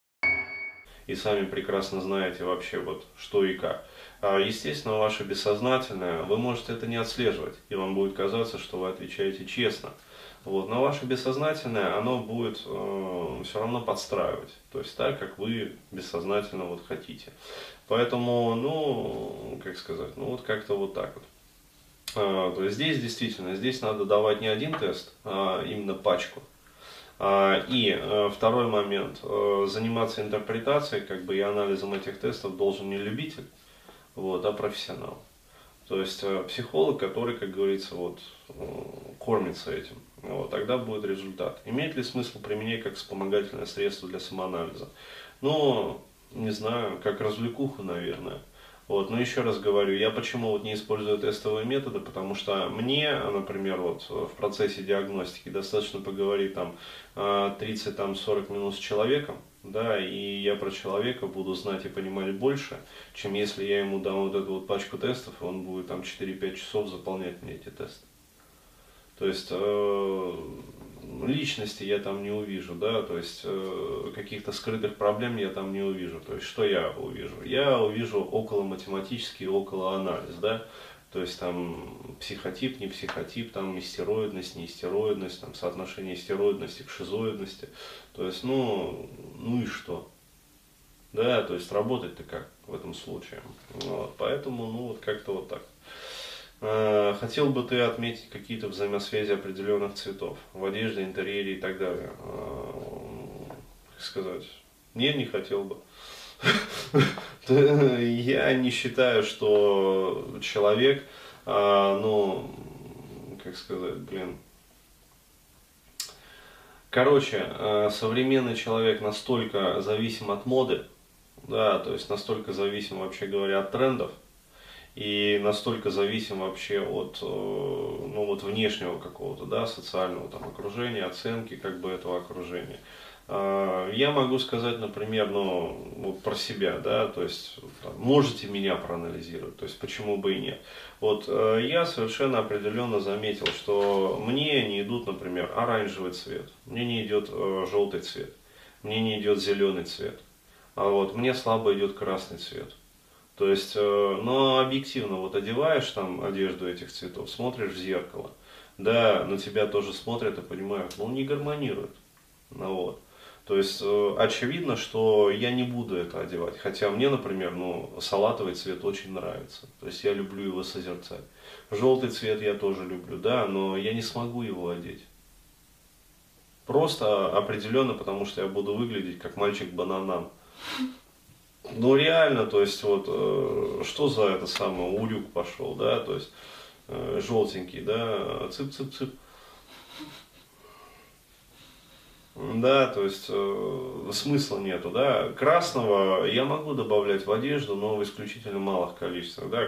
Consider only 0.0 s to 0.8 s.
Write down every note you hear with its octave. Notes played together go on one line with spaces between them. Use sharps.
C#7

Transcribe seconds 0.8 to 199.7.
и сами прекрасно знаете вообще вот что и как, а, естественно, ваше бессознательное, вы можете это не отслеживать, и вам будет казаться, что вы отвечаете честно. Вот, но ваше бессознательное, оно будет э, все равно подстраивать, то есть так, как вы бессознательно вот хотите. Поэтому, ну, как сказать, ну вот как-то вот так вот. А, то есть здесь действительно, здесь надо давать не один тест, а именно пачку. А, и а, второй момент, а, заниматься интерпретацией как бы и анализом этих тестов должен не любитель, вот, а профессионал. То есть психолог, который, как говорится, вот, кормится этим. Вот, тогда будет результат. Имеет ли смысл применять как вспомогательное средство для самоанализа? Ну, не знаю, как развлекуху, наверное. Вот, но еще раз говорю, я почему вот не использую тестовые методы, потому что мне, например, вот в процессе диагностики достаточно поговорить там 30-40 а, минут с человеком, да, и я про человека буду знать и понимать больше, чем если я ему дам вот эту вот пачку тестов, и он будет там 4-5 часов заполнять мне эти тесты. То есть э, личности я там не увижу, да, то есть э, каких-то скрытых проблем я там не увижу. То есть что я увижу? Я увижу около математический, около анализ, да, то есть там психотип, не психотип, там истероидность, не истероидность, там соотношение истероидности к шизоидности. То есть, ну, ну и что? Да, то есть работать-то как в этом случае. Вот, поэтому, ну вот как-то вот так. Э, хотел бы ты отметить какие-то взаимосвязи определенных цветов в одежде, интерьере и так далее? Э, как сказать? Не, не хотел бы. Я не считаю, что человек, э, ну, как сказать, блин, Короче, современный человек настолько зависим от моды, да, то есть настолько зависим, вообще говоря, от трендов, и настолько зависим вообще от э, ну, вот внешнего какого-то, да, социального там окружения, оценки как бы этого окружения. А, я могу сказать, например, ну, вот про себя, да, то есть там, можете меня проанализировать, то есть почему бы и нет. Вот э, я совершенно определенно заметил, что мне не идут, например, оранжевый цвет, мне не идет э, желтый цвет, мне не идет зеленый цвет, а вот мне слабо идет красный цвет. То есть, э, но объективно вот одеваешь там одежду этих цветов, смотришь в зеркало, да, на тебя тоже смотрят и понимают, ну не гармонирует. Ну, вот. То есть э, очевидно, что я не буду это одевать. Хотя мне, например, ну, салатовый цвет очень нравится. То есть я люблю его созерцать. Желтый цвет я тоже люблю, да, но я не смогу его одеть. Просто определенно, потому что я буду выглядеть как мальчик бананам. Ну реально, то есть вот э, что за это самое урюк пошел, да, то есть э, желтенький, да, цып-цып-цып. Да, то есть э, смысла нету, да. Красного я могу добавлять в одежду, но в исключительно малых количествах, да.